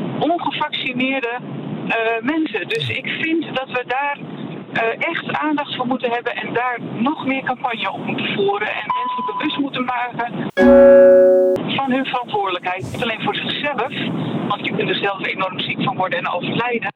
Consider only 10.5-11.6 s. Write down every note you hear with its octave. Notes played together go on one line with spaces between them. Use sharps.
B3 C#4 F#4 C#5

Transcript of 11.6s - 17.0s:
van hun verantwoordelijkheid. Niet alleen voor zichzelf, want je kunt er zelf enorm ziek van worden en overlijden.